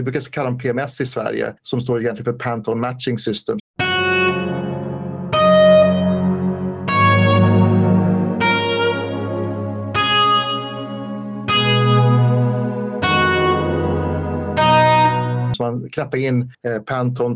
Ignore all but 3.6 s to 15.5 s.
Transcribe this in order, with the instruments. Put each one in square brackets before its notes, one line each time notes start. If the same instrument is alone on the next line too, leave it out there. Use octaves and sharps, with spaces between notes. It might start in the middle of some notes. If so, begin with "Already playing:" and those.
[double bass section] F#2 C#3 F3 G#3 [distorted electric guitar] F#4
[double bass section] F#2 C#3 F#3 [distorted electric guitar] D#5
[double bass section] G#2 D#3 F#3 A#3 [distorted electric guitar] C#5
[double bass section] G#2 F3 G#3 C#4 [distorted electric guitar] A#4
[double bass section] B2 G#3 C#4 [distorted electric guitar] G#4
[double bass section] B2 G#3 B3 [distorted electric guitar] G#4
[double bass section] F2 D#3 G#3 B3 [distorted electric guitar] F#4
[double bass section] B2 F#3 B3 [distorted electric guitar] D#4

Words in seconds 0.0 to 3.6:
vi brukar kalla dem PMS i Sverige, som står egentligen för Pantone Matching System.